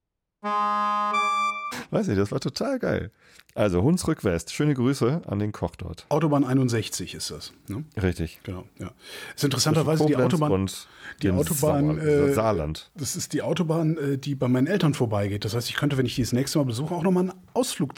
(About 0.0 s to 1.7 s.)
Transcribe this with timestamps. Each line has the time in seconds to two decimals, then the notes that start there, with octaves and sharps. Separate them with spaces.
0.44 G#3
1.13 D6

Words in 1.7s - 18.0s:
weiß nicht, das war total geil. Also Hunsrück West, schöne Grüße an den Koch dort. Autobahn 61 ist das. Ne? Richtig. Genau, ja. Ist interessanterweise die Autobahn. und die Autobahn, äh, Saarland. Das ist die Autobahn, äh, die bei meinen Eltern vorbeigeht. Das heißt, ich könnte, wenn ich die das nächste Mal besuche, auch nochmal einen Ausflug